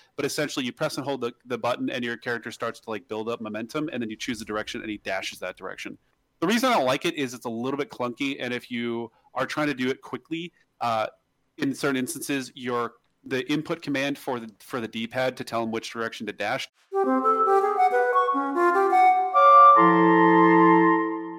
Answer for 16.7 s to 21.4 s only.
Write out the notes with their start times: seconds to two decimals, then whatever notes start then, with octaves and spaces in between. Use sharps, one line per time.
16.93 G4
17.05 C4
17.23 A4
17.45 G4
17.62 G#4
17.77 F#5
17.92 B4
18.14 C#6
18.34 C#4
18.54 F4
18.74 G4
18.91 F#5
19.33 C#5 F5 D6
19.76 F3 E4 A4 A5 A#5 C6